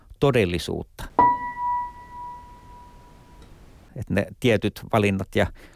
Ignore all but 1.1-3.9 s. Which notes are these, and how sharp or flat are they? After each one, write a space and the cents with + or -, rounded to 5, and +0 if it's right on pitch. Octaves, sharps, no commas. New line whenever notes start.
B5 -25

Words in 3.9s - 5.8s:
Että ne tietyt valinnat ja